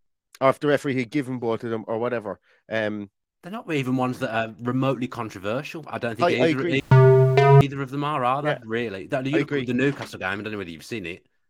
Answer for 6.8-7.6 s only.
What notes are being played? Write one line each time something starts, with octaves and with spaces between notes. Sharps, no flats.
C3
C#3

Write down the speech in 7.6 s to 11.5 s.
either of them are, are they? Yeah. Really? That, you I agree. the Newcastle game. I don't know whether you've seen it.